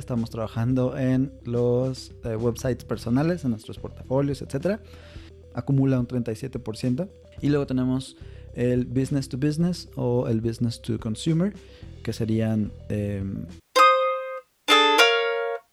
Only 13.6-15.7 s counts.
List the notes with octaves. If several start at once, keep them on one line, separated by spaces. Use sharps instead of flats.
C5 D#6
D4 G#4 A4
A#4 C#5 F5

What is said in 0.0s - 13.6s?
estamos trabajando en los eh, websites personales, en nuestros portafolios, etcétera. Acumula un 37%. Y luego tenemos el business to business o el business to consumer, que serían em,